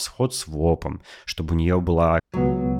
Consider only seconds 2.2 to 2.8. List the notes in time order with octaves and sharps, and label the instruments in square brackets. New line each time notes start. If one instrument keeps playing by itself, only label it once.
[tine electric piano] C#2 B2 B3 [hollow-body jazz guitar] F#3